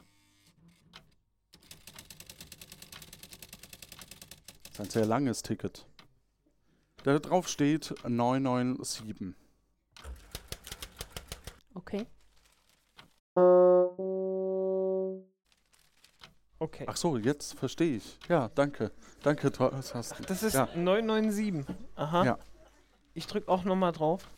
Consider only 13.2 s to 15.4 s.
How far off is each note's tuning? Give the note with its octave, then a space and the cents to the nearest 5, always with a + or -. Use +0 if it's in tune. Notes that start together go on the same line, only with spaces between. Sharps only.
F#3 -45
F#3 +40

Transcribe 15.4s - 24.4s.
Okay. Ach so, jetzt verstehe ich. Ja, danke. Danke, Thorsten. Das ist Ja. 997. Aha. Ja. Ich drück auch nochmal drauf.